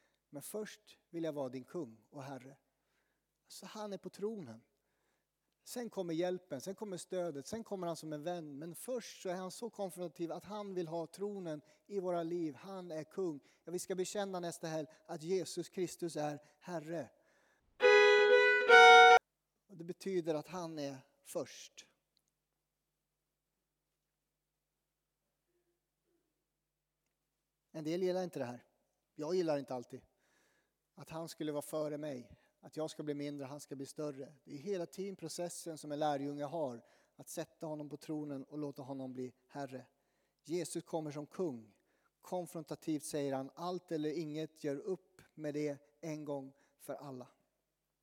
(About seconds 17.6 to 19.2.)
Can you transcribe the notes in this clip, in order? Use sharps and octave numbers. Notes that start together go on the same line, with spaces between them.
G#4 B4
B4
A#4 F#5